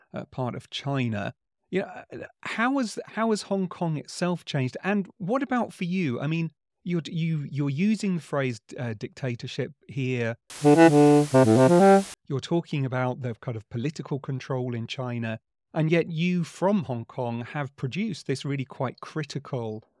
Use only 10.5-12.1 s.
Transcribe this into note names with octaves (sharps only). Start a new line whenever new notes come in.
D3
E3
D3
C3
A2
C3
F3
G3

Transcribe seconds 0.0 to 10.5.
uh, part of China. You know, how has how has Hong Kong itself changed? And what about for you? I mean, you're you you're using the phrase uh, dictatorship here.